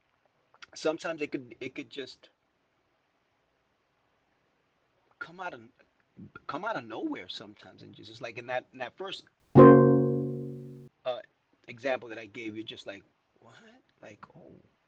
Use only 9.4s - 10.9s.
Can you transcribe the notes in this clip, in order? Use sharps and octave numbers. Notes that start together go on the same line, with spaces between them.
C#3 A#3 F#4 C5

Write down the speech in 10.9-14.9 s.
uh example that I gave you, just like what? Like oh